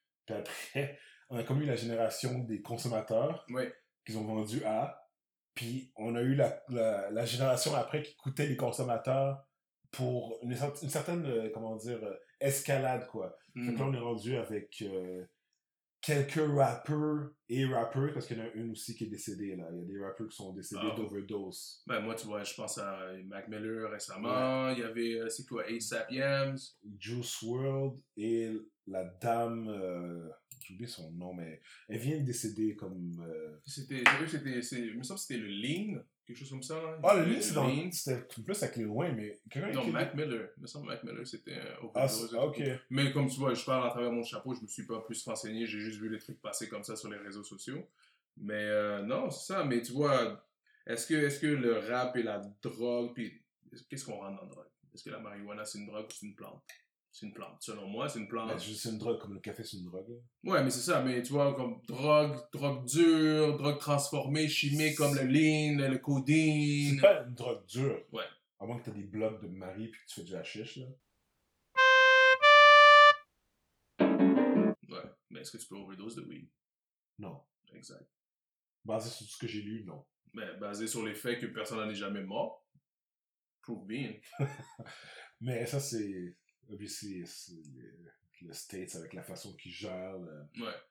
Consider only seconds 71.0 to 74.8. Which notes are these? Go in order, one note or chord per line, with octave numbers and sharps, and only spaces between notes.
C5
D5
D#3 G3 A3 A#3 C#4 E4
F#3 G3 A3 C#4
B3 C4 D4 G4 G#4 A#4
A2 D3 F#3 G#3